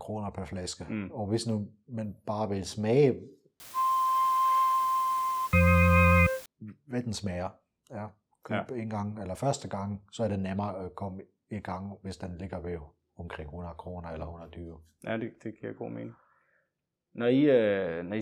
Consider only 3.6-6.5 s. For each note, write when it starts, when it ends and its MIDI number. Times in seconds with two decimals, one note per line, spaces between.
3.75 5.46 84
5.53 6.26 41
5.53 6.35 72
5.53 6.26 84
5.53 6.26 87